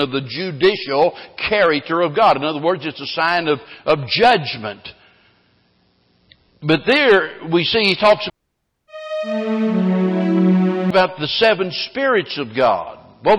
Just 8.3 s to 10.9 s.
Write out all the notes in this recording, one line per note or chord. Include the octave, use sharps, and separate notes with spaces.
D#5
A3
F#3
E4
F#3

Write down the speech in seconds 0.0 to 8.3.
of the judicial character of God. In other words, it's a sign of, of judgment. But there we see he talks